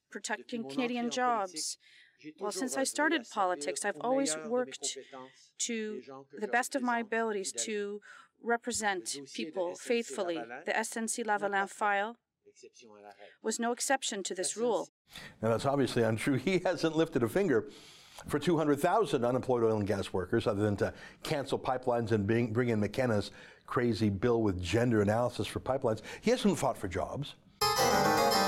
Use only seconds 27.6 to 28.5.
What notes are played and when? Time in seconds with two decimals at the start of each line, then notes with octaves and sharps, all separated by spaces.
27.61 G#4 A4 C6 D#6
27.76 E2 A#3 G4 C5 F#5 B5
27.91 D3 G3 G#3
28.04 G#2 D#3 A3
28.17 A#3 C#4 F5 D#6
28.31 G3 D#4 A4 C6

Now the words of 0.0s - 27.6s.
protecting Canadian jobs. Well, since I started politics, I've always worked to the best of my abilities to represent people faithfully. The SNC Lavalin file was no exception to this rule. Now, that's obviously untrue. He hasn't lifted a finger for 200,000 unemployed oil and gas workers other than to cancel pipelines and bring, bring in McKenna's crazy bill with gender analysis for pipelines. He hasn't fought for jobs.